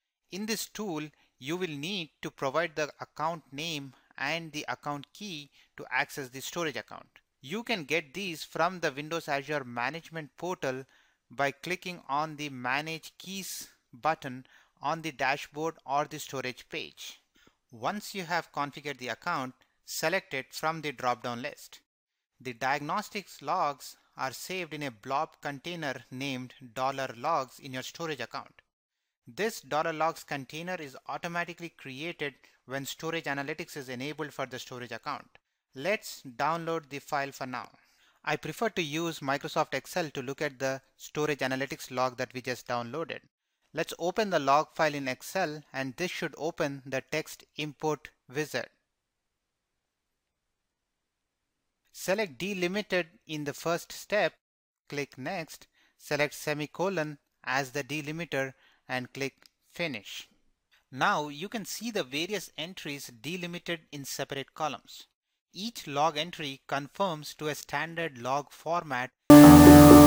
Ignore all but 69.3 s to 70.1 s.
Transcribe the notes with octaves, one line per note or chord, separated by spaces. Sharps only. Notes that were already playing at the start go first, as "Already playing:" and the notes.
Already playing: D3 D4
E2
D3
D3